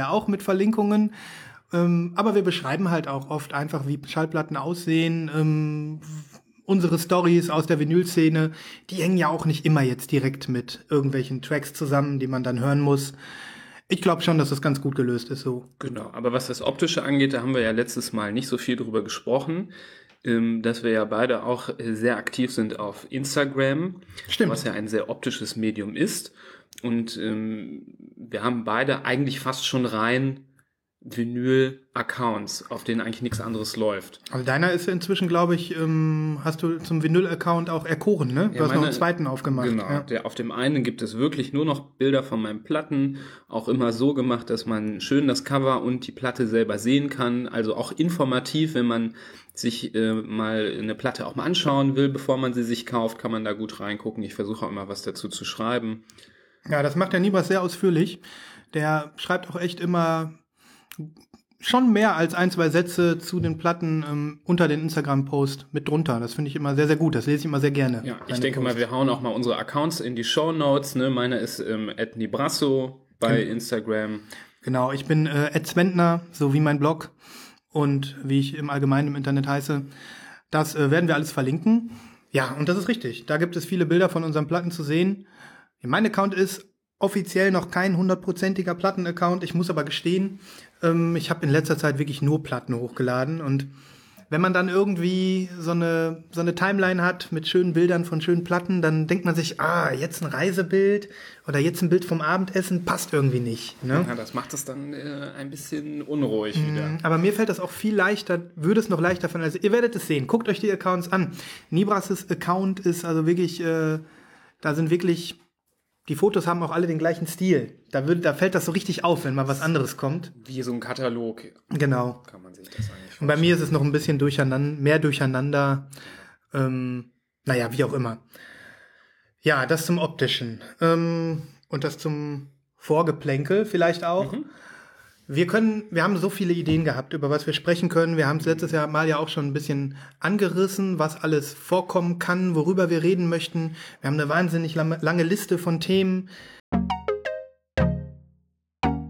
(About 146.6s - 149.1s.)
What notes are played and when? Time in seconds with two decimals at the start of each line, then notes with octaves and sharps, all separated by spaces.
146.72 D#2 C#3 F#3 A#3
146.90 F#5 A#5
147.08 G#4 C5
147.25 C5 D#5
147.77 D#2 C#3 F3 C5 D#5
148.83 D#2 D#3 A#3 C#4 F#5 A#5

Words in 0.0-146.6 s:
ja auch mit Verlinkungen. Ähm, aber wir beschreiben halt auch oft einfach, wie Schallplatten aussehen. Ähm, unsere Stories aus der Vinylszene, die hängen ja auch nicht immer jetzt direkt mit irgendwelchen Tracks zusammen, die man dann hören muss. Ich glaube schon, dass das ganz gut gelöst ist so. Genau, aber was das Optische angeht, da haben wir ja letztes Mal nicht so viel drüber gesprochen ähm, dass wir ja beide auch sehr aktiv sind auf Instagram, Stimmt. was ja ein sehr optisches Medium ist. Und ähm, wir haben beide eigentlich fast schon rein Vinyl-Accounts, auf denen eigentlich nichts anderes läuft. Also deiner ist inzwischen, glaube ich, ähm, hast du zum Vinyl-Account auch erkoren, ne? Du ja, hast meine, noch einen zweiten aufgemacht. Genau. Ja. Der, auf dem einen gibt es wirklich nur noch Bilder von meinen Platten, auch immer so gemacht, dass man schön das Cover und die Platte selber sehen kann. Also auch informativ, wenn man sich äh, mal eine Platte auch mal anschauen will, bevor man sie sich kauft, kann man da gut reingucken. Ich versuche auch immer was dazu zu schreiben. Ja, das macht der Nibas sehr ausführlich. Der schreibt auch echt immer schon mehr als ein, zwei Sätze zu den Platten ähm, unter den Instagram-Post mit drunter. Das finde ich immer sehr, sehr gut. Das lese ich immer sehr gerne. Ja, ich denke Post. mal, wir hauen auch mal unsere Accounts in die Show Notes. Ne? Meiner ist ähm, Nibrasso bei genau. Instagram. Genau, ich bin äh, Ed Zwentner, so wie mein Blog und wie ich im Allgemeinen im Internet heiße. Das äh, werden wir alles verlinken. Ja, und das ist richtig. Da gibt es viele Bilder von unseren Platten zu sehen. Mein Account ist offiziell noch kein hundertprozentiger Platten-Account. Ich muss aber gestehen, ähm, ich habe in letzter Zeit wirklich nur Platten hochgeladen und wenn man dann irgendwie so eine, so eine Timeline hat mit schönen Bildern von schönen Platten, dann denkt man sich, ah, jetzt ein Reisebild oder jetzt ein Bild vom Abendessen, passt irgendwie nicht. Ne? Ja, das macht es dann äh, ein bisschen unruhig mhm, wieder. Aber mir fällt das auch viel leichter, würde es noch leichter fallen. Also ihr werdet es sehen, guckt euch die Accounts an. Nibras' Account ist also wirklich, äh, da sind wirklich die Fotos haben auch alle den gleichen Stil. Da, wird, da fällt das so richtig auf, wenn mal was anderes kommt. Wie so ein Katalog. Genau. Kann man sich das eigentlich vorstellen. Und bei mir ist es noch ein bisschen durcheinander, mehr durcheinander. Ähm, naja, wie auch immer. Ja, das zum Optischen. Ähm, und das zum Vorgeplänkel vielleicht auch. Mhm. Wir können, wir haben so viele Ideen gehabt, über was wir sprechen können. Wir haben es letztes Jahr mal ja auch schon ein bisschen angerissen, was alles vorkommen kann, worüber wir reden möchten. Wir haben eine wahnsinnig lange Liste von Themen.